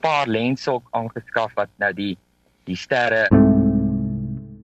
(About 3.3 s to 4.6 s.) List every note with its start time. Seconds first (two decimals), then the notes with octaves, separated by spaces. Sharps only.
3.31 C2 G#2 C3 A3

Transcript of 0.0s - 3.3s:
paar lense ook aangeskaf wat nou die die sterre